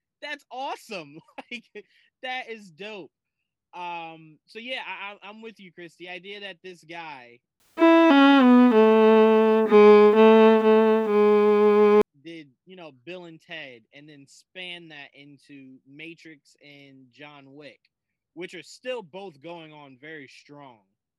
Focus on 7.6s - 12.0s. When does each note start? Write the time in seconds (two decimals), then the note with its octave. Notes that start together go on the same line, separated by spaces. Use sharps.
7.79 E4
8.11 C#4
8.42 B3
8.74 A3
9.68 G#3
10.16 A3
10.63 A3
11.11 G#3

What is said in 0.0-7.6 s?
that's awesome. Like that is dope. Um, so yeah, I, I'm with you, Chris. The idea that this guy